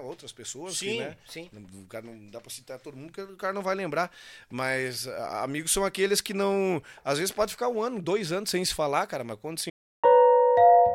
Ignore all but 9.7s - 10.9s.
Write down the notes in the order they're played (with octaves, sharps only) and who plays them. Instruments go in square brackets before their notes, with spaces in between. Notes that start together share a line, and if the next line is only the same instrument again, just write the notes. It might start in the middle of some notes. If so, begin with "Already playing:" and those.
[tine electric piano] B4 C#5 A#5
[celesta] F5